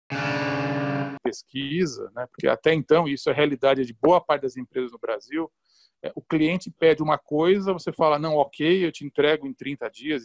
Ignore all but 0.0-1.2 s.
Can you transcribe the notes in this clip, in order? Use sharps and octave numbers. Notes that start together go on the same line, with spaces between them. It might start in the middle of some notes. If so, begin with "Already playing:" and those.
C#3 D4